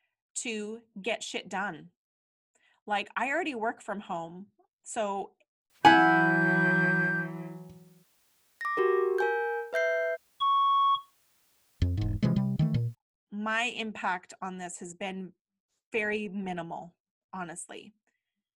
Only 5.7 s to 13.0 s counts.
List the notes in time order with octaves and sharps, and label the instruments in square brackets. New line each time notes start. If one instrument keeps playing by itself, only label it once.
[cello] E3 F#3 [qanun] E4 F#5 [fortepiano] G#5 [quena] G6
[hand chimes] D6 A#6
F#4 G4 A#4
A#4 G#5 G6
B4 E5 G6 C7
[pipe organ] C#6
[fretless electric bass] F2
E1 G#2
C3 E3 F3 G#3
C3 G3
D#3 E3 A3
A#2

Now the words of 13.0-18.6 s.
my impact on this has been very minimal, honestly.